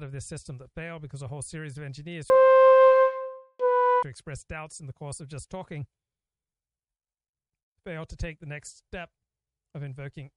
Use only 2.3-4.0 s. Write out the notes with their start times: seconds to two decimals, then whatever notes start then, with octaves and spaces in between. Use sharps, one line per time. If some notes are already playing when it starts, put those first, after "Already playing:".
Already playing: C5
3.62 B4